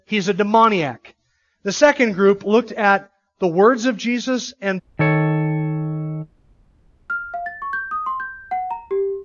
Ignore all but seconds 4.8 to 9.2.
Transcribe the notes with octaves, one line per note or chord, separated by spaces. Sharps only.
D#3 A4 C#5
F6
F5
A6
C#6
G6
D#6
C6
G6
F#5
A#5
G4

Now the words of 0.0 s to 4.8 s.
he's a demoniac. The second group looked at the words of Jesus and